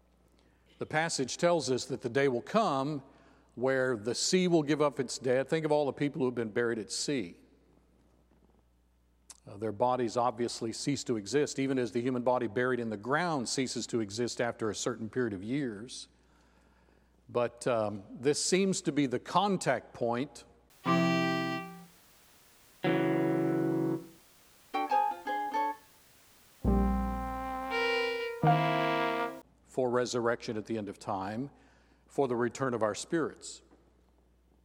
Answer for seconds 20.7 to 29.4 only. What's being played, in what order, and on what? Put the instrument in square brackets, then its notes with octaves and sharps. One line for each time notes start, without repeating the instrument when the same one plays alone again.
[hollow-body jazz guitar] C3 E4 [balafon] F3 C6 D6 [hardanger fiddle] G4
[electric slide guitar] C#3 E3 F#3
[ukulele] D4 F#4 A4 G5
G#4 C5 G#5 A5
F4
D4 G#4 C5
D4 A4 C#5
[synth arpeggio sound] A#1 G3 [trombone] C4
[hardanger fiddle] A#4 B4
[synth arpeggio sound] D#3 F5 [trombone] A#3 [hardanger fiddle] C4 E4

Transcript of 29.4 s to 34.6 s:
for resurrection at the end of time, for the return of our spirits.